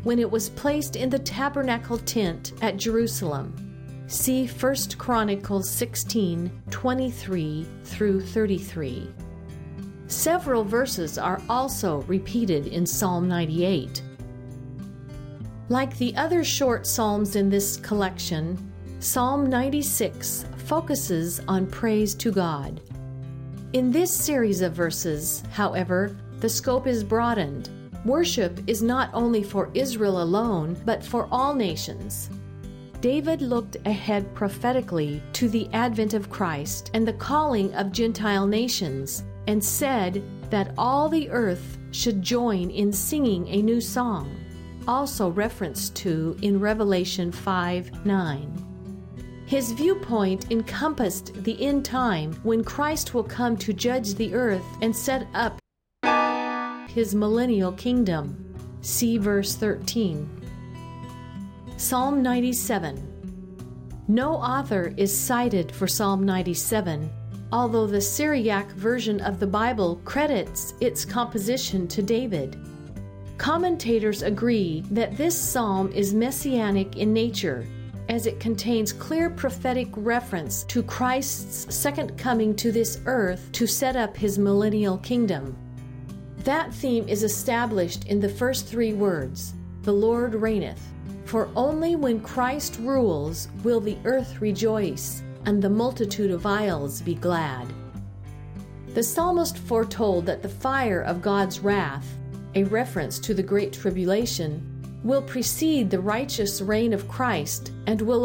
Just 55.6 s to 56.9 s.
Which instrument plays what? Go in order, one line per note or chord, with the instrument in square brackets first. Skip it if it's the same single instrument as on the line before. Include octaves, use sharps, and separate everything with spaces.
[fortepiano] B3 D#4 G#5 A5 D6